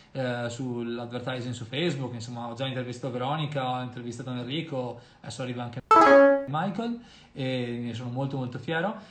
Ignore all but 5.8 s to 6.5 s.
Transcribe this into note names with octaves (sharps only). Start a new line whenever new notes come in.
A4
E4
G#4
C#4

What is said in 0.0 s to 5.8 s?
uh, sull'advertising su Facebook, insomma ho già intervistato Veronica, ho intervistato Enrico, adesso arriva anche